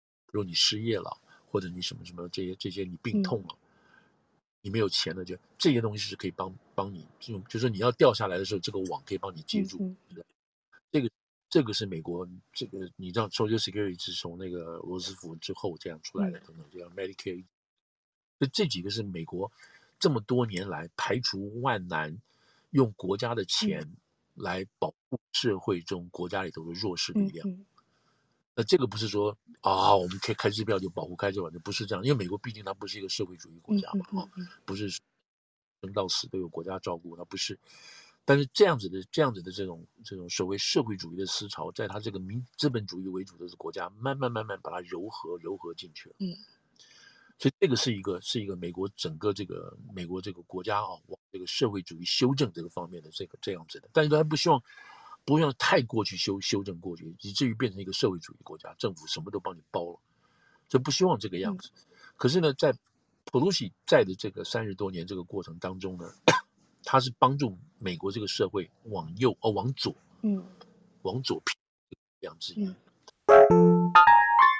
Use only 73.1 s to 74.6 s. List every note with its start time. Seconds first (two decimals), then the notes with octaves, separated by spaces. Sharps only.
73.29 G#4 C#5 E5 F5 G5
73.50 F3 A4
73.95 A5 D#6 F6
74.07 G#5 A#5
74.39 C6 C#6 A6